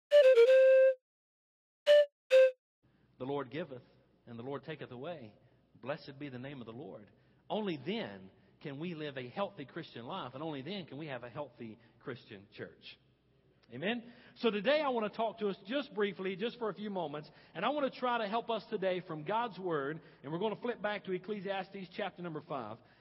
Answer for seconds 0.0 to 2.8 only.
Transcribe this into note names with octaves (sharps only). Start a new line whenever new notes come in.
D5
C5
A#4
C5
D5
C5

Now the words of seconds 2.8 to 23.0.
the Lord giveth and the Lord taketh away. Blessed be the name of the Lord. Only then can we live a healthy Christian life, and only then can we have a healthy Christian church. Amen? So today I want to talk to us just briefly, just for a few moments, and I want to try to help us today from God's Word, and we're going to flip back to Ecclesiastes chapter number 5.